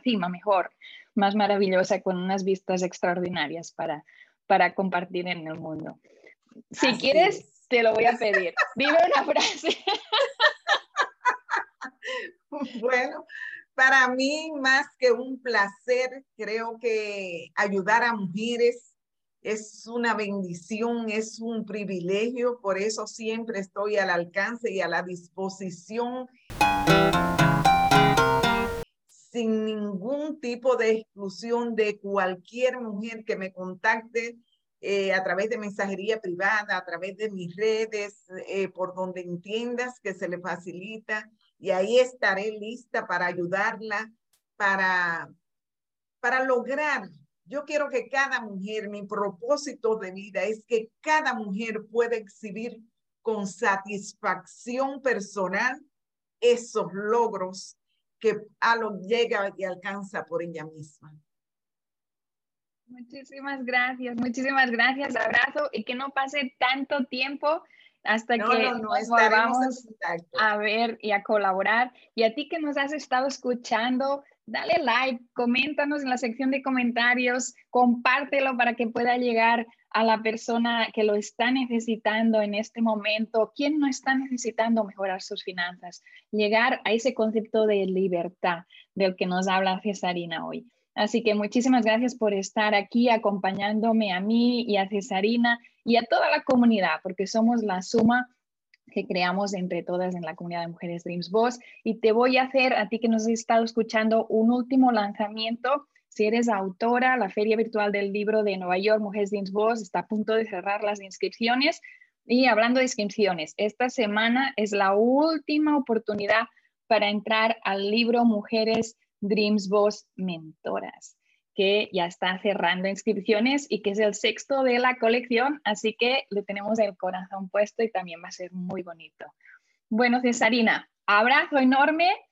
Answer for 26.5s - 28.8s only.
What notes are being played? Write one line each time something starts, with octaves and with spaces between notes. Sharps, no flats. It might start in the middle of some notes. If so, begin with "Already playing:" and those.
G2 G#5
E3 G3
F2
C#3 E3 G#3
F2 G5
C#3 E3 G#3 G5
C3 A#4
G3 A#3